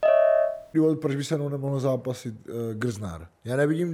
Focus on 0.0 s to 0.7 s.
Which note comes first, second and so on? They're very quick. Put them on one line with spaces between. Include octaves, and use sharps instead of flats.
D#5 E5 C#5